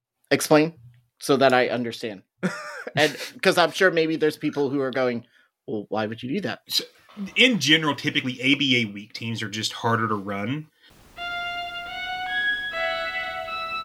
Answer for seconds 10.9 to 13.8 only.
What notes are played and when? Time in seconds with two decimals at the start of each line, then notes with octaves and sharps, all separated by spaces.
11.18 F5
11.88 F#5
12.29 G#6
12.72 E5 F#5
13.48 E6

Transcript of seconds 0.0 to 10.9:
Explain so that I understand. and because I'm sure maybe there's people who are going, well, why would you do that? So, in general, typically ABA weak teams are just harder to run